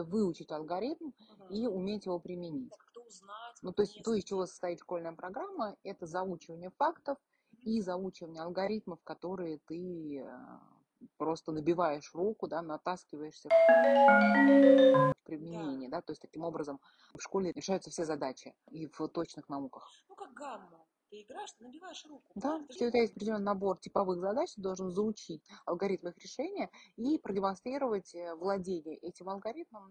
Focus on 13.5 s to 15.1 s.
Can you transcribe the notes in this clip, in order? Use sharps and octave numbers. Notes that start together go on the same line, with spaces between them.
E5
B3
C#5
G#5
G#3
F5
C#4
C#5
C5
C5
D3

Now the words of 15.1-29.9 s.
в применении, да. да, то есть таким образом в школе решаются все задачи и в точных науках. Ну, как гамма ты играешь, ты набиваешь руку. Да, если у тебя есть определенный набор типовых задач, ты должен заучить алгоритм их решения и продемонстрировать э, владение этим алгоритмом